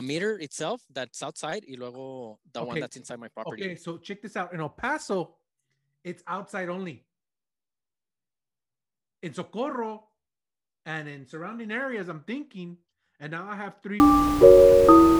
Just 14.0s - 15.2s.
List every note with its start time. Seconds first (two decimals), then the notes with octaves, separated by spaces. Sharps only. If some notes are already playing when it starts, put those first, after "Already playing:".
Already playing: D4 D6
14.41 F#4 A#4 C#5
14.88 E4 D#6